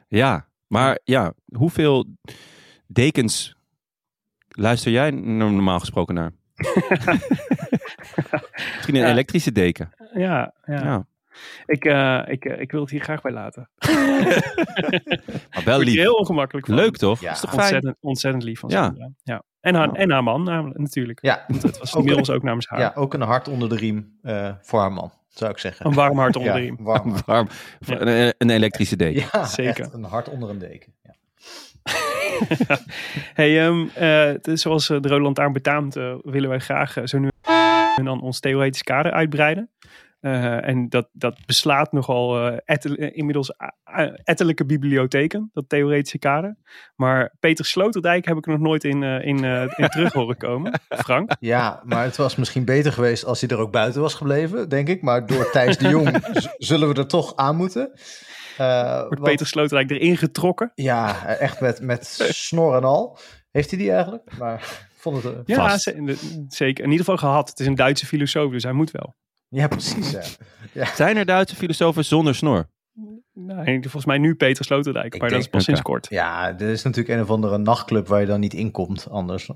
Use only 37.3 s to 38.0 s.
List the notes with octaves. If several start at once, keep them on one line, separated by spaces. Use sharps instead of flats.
E4 A5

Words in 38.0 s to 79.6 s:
en dan ons theoretisch kader uitbreiden. Eh, en dat, dat beslaat nogal ettel- inmiddels ettelijke bibliotheken, dat theoretische kader. Maar Peter Sloterdijk heb ik er nog nooit in, in, in terug horen komen. Frank? ja, maar het was misschien beter geweest als hij er ook buiten was gebleven, denk ik. Maar door Thijs de Jong zullen we er toch aan moeten. Eh, Wordt want- Peter Sloterdijk erin getrokken? Ja, echt met, met snor en al. Heeft hij die eigenlijk? Maar vond het... eh, Ja, zeker. In ieder geval gehad. Het is een Duitse filosoof, dus hij moet wel. ja precies. Ja. Zijn er Duitse filosofen zonder snor? Nee, volgens mij nu Peter Sloterdijk, maar dat is pas sinds Oké. kort. Ja, er is natuurlijk een of andere nachtclub waar je dan niet in komt, anders,